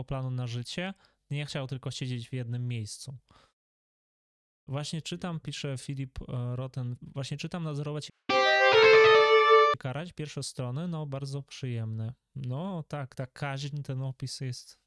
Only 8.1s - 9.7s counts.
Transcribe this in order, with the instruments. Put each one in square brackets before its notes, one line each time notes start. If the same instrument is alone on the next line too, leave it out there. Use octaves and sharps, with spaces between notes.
[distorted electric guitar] G4 [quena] C5
[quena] D#5
C5
[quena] A4 [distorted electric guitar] A#4
[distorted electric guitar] C5
D5
D#5
D5